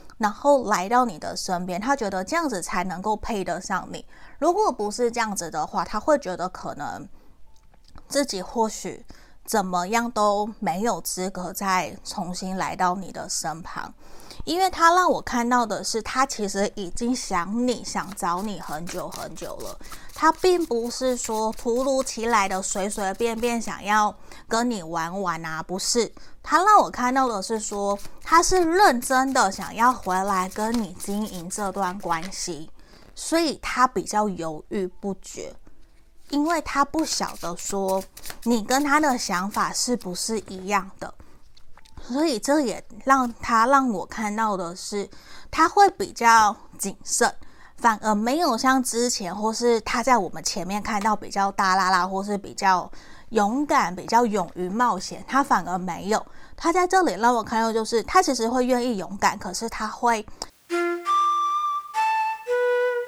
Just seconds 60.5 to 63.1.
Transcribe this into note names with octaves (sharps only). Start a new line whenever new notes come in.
F4
D6
A5
B4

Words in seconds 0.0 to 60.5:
然后来到你的身边，他觉得这样子才能够配得上你。如果不是这样子的话，他会觉得可能自己或许怎么样都没有资格再重新来到你的身旁。因为他让我看到的是，他其实已经想你想找你很久很久了。他并不是说突如其来的随随便便想要跟你玩玩啊，不是。他让我看到的是说，他是认真的想要回来跟你经营这段关系，所以他比较犹豫不决，因为他不晓得说你跟他的想法是不是一样的。所以这也让他让我看到的是，他会比较谨慎，反而没有像之前或是他在我们前面看到比较大啦啦，或是比较勇敢、比较勇于冒险，他反而没有。他在这里让我看到，就是他其实会愿意勇敢，可是他会